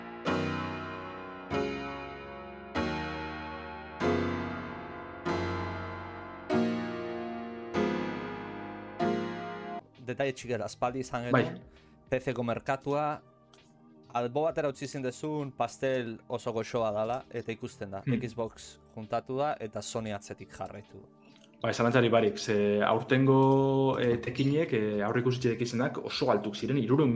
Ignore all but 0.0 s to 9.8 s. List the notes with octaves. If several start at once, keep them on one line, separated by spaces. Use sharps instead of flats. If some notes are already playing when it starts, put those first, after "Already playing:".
Already playing: A#1 A#2
F#2 D#3 F#3 B3
C#2 C#3 F#3
D#2 D#3 F#3
F#1 F#2 C#3 F3 B3
F#1 F#2 F3
A#2 F3 A#3 D#4 F#4
G#1 G#2 F3 B3
G#2 F3 A#3 F4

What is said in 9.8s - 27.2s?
detaile txikera, aspaldi izan Bai. genuen, PC-ko merkatua, albo batera utzi zen dezun pastel oso goxoa dala, eta ikusten da. Hmm. Xbox juntatu da, eta Sony atzetik jarraitu du. Bai, zalantzari barik, ze aurtengo e, tekinek, e, aurre ikusitxeek izenak oso altuk ziren, irurun